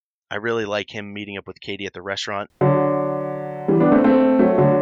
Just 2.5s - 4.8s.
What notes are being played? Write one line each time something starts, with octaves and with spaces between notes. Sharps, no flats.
D3 F#3
E3 G3
B3 D4
A3 C4
A3 C4
F#3 A3
D3 F#3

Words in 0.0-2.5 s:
I really like him meeting up with Katie at the restaurant.